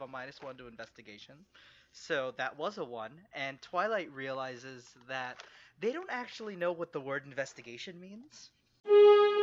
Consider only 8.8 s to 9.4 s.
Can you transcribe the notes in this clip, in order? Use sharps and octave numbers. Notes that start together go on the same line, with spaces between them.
G#4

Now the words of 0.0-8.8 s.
a minus one to investigation, so that was a one. And Twilight realizes that they don't actually know what the word investigation means,